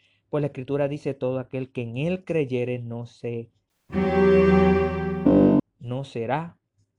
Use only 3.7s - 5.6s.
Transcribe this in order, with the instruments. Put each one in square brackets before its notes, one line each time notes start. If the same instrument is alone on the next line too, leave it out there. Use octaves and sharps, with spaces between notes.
[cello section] E2 F#3 G4
[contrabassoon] G1